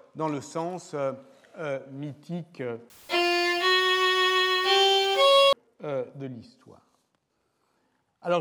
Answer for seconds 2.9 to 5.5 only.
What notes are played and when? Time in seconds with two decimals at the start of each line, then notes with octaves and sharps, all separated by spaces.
3.11 F4
3.62 F#4
4.65 G4
5.16 C#5